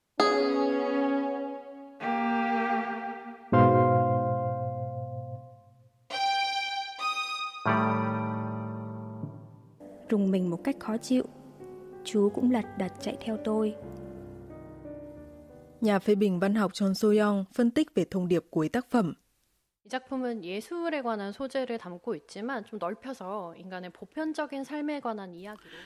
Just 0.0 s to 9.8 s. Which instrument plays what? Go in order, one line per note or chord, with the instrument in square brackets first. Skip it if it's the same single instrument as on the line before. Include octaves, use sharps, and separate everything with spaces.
[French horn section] B3 C#4 [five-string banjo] G#4
[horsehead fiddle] A#3 G4
[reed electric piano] G#2 B2 C5 F5 C6
[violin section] G5
D#6
[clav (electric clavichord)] A2 D#3 G3 G4 A4 D5